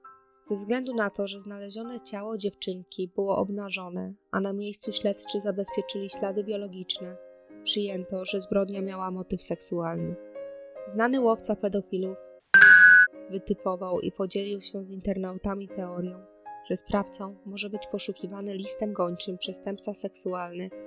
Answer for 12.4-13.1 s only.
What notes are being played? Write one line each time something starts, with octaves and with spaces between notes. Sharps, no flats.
G6
F#6 G#6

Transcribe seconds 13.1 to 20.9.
wytypował i podzielił się z internautami teorią, że sprawcą może być poszukiwany listem gończym przestępca seksualny